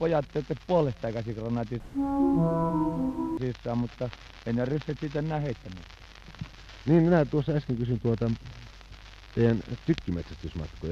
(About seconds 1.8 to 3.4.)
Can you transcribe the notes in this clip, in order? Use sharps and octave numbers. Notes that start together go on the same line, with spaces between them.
C#4
F4
E3
D#4
C4
E4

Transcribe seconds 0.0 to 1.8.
pojat tykkäs puolestaan käsikranaatin